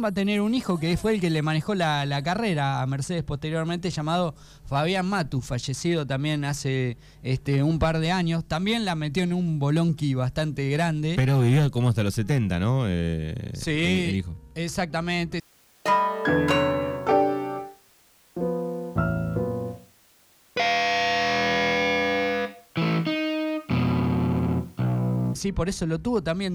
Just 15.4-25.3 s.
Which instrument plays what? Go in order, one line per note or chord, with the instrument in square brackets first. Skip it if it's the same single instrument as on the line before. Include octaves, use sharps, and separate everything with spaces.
[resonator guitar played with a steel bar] G3 A3 D#5
[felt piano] E2 D3 G#6
[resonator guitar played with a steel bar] F#2 C3 C#5
[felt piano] D4 G4 A4
[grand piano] F3 B3
A1 E2 E5 E6 F6
F#2 A#2 A#3 B3
[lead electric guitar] B4 F5
[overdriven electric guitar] E3 A3
D#4
F2 B2
B1